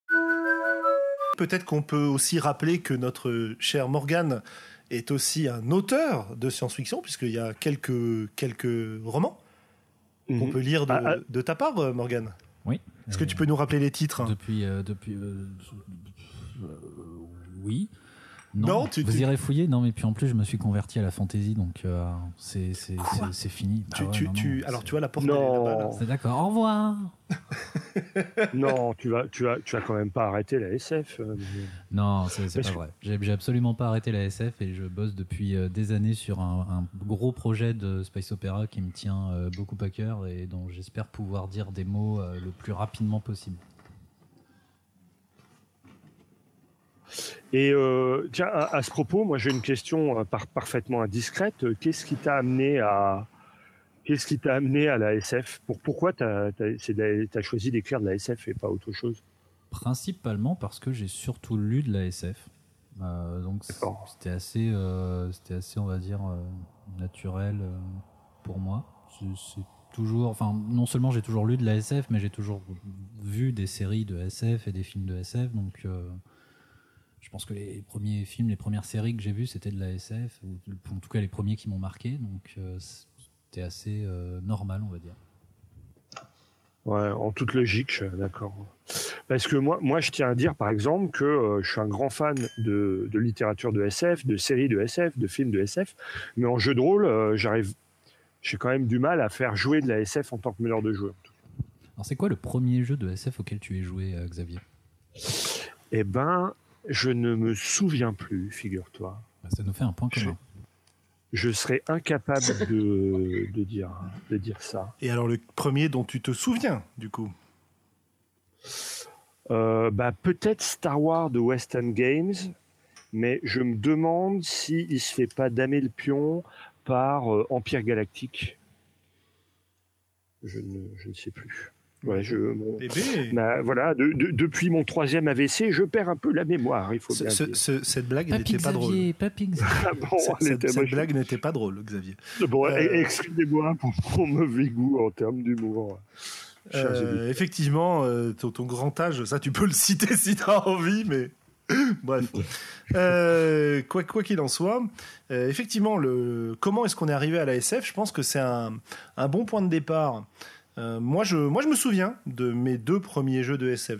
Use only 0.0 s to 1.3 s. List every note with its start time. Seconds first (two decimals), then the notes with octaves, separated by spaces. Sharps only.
0.10 E4 F#6
0.28 F#6
0.46 C#5 G6
0.64 F#6
0.82 C#5 E6
1.18 C#5 D6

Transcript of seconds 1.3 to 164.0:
Peut-être qu'on peut aussi rappeler que notre cher Morgan est aussi un auteur de science-fiction, puisqu'il y a quelques, quelques romans qu'on Mhm. peut lire de, Ah, ah. de ta part, euh, Morgan. Oui. Est-ce que tu peux nous rappeler les titres? Depuis. euh, depuis euh, euh, oui. Non, tu- vous tu- irez fouiller. Non, mais puis en plus, je me suis converti à la fantasy, donc euh, c'est c'est- c'est- c'est fini. Bah tu, ouais, tu, non, tu- non, alors, c'est- tu vois la porte là-bas, là. C'est d'accord. Au revoir. Non, tu vas, tu vas, tu vas quand même pas arrêter la SF. euh, Non, c'est pas que- vrai. J'ai j'ai absolument pas arrêté la SF et je bosse depuis euh, des années sur un, un gros projet de space opéra qui me tient beaucoup à cœur et dont j'espère pouvoir dire des mots le plus rapidement possible. Et euh, tiens, à, à ce propos, moi j'ai une question euh, par- parfaitement indiscrète. Euh, Qu'est-ce qui t'a amené à Qu'est-ce qui t'a amené à la SF Pour pourquoi t'as as, choisi d'écrire de la SF et pas autre chose? Principalement parce que j'ai surtout lu de la SF. Euh, donc c'était assez, euh, c'était assez, on va dire, naturel pour moi. C'est c'est toujours, enfin, non seulement j'ai toujours lu de la SF, mais j'ai toujours vu des séries de SF et des films de SF. Donc, euh, je pense que les premiers films, les premières séries que j'ai vues, c'était de la SF, ou en tout cas les premiers qui m'ont marqué. Donc, euh, c'était assez euh, normal, on va dire. Ouais, en toute logique, je- d'accord. Parce que moi, moi, je tiens à dire, par exemple, que euh, je suis un grand fan de, de littérature de SF, de séries de SF, de films de SF, mais en jeu de rôle, euh, j'arrive, j'ai quand même du mal à faire jouer de la SF en tant que meneur de jeu. Alors, c'est quoi le premier jeu de SF auquel tu es joué, euh, Xavier? Eh ben, je ne me souviens plus, figure-toi. Bah, Ça nous fait un point Je- commun. Je serais incapable de, de dire, de dire ça. Et alors, le premier dont tu te souviens, du coup? Euh, bah, peut-être Star Wars de West End Games, mais je me demande s'il il se fait pas damer le pion par euh, Empire Galactique. Je ne, je ne sais plus. Ouais, je, mon- Bébé bah, voilà, de- de- depuis mon troisième AVC, je perds un peu la mémoire, il faut Ce- bien ce- dire. ce- Cette blague n'était pas drôle. Ah bon, Cette, blague n'était pas drôle, Xavier. Bon, Euh, excusez-moi pour mon mauvais goût en termes d'humour. Euh, effectivement, euh, ton, ton grand âge, ça tu peux le citer si tu as envie, mais Bref, euh, quoi quoi qu'il en soit, euh, effectivement, le comment est-ce qu'on est arrivé à la SF Je pense que c'est un, un bon point de départ. Euh, moi, je moi je me souviens de mes deux premiers jeux de SF.